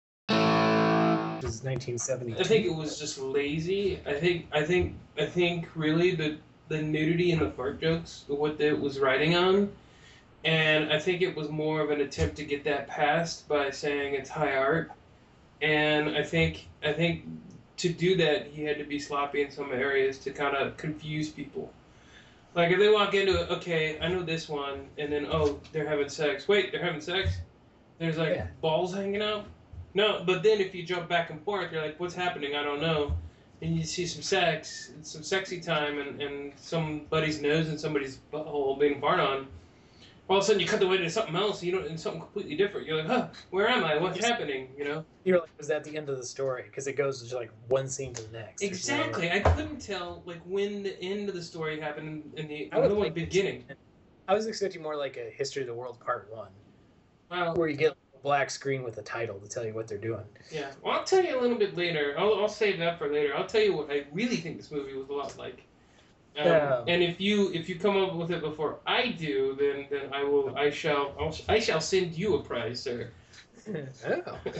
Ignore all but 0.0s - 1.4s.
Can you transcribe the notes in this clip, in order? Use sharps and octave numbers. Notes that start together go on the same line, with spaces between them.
E3 A3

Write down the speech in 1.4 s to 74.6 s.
was 1972. I think it was just lazy. I think. I think. I think really the the nudity and the fart jokes, what it was writing on, and I think it was more of an attempt to get that passed by saying it's high art. And I think. I think to do that, he had to be sloppy in some areas to kind of confuse people. Like if they walk into it, okay, I know this one, and then oh, they're having sex. Wait, they're having sex. There's like Yeah. balls hanging out. No, but then if you jump back and forth, you're like, what's happening? I don't know. And you see some sex, and some sexy time, and, and somebody's nose and somebody's butthole being farted on. all of a sudden you cut the way to something else, you know, and something completely different. You're like, huh, where am I? What's Yes. happening? You know. You're like, is that the end of the story? Because it goes just like one scene to the next. Exactly. I couldn't tell like when the end of the story happened and the I would the like- beginning. I was expecting more like a History of the World Part One, Well, where you get a black screen with a title to tell you what they're doing. yeah. Well, I'll tell you a little bit later. I'll, I'll save that for later. I'll tell you what I really think this movie was a lot like. Um, Yeah. And if you if you come up with it before I do, then then I will I shall I'll, I shall send you a prize, sir. oh,